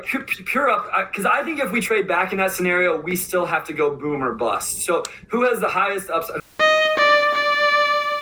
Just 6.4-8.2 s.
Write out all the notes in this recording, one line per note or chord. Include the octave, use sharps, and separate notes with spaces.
D#5
D5
D5